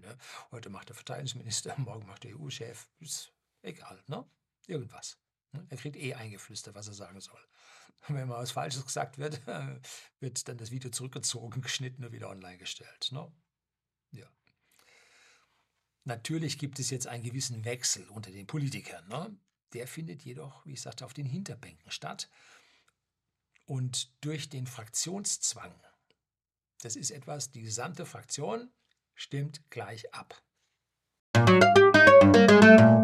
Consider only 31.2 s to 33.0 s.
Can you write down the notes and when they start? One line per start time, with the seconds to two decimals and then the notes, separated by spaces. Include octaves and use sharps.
31.35 A#2
31.47 F#3
31.61 F5
31.76 G4
31.94 D#4
32.07 C#5
32.21 G2
32.34 A#3
32.48 G#3
32.62 A3
32.78 A#2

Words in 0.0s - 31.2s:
Ne? Heute macht er Verteidigungsminister, morgen macht er EU-Chef. Ist egal, ne? Irgendwas. Ne? Er kriegt eh eingeflüstert, was er sagen soll. Wenn mal was Falsches gesagt wird, wird dann das Video zurückgezogen, geschnitten und wieder online gestellt. Ne? Ja. Natürlich gibt es jetzt einen gewissen Wechsel unter den Politikern. Ne? Der findet jedoch, wie ich sagte, auf den Hinterbänken statt. Und durch den Fraktionszwang, das ist etwas, die gesamte Fraktion stimmt gleich ab.